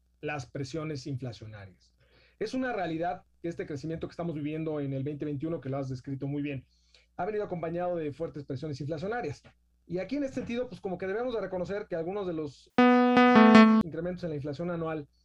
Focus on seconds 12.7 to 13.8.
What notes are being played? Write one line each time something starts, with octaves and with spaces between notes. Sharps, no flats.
B3
B3
A3
A3